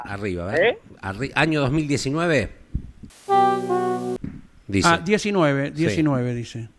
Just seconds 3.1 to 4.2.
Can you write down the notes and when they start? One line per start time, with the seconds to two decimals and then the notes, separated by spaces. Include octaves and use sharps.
3.28 B2 F#3 G4
3.68 F#4